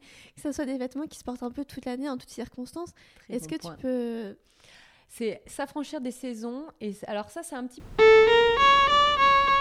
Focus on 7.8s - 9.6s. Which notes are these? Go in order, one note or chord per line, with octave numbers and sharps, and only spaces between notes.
A4
A#4
C#5
D5
C#5